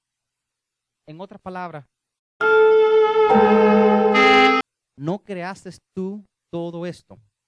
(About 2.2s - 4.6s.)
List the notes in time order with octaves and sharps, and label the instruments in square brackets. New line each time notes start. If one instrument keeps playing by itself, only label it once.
[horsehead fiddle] A4 [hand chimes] F6
[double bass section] G#3 [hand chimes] B4 G5 A#5
[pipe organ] C4 G#4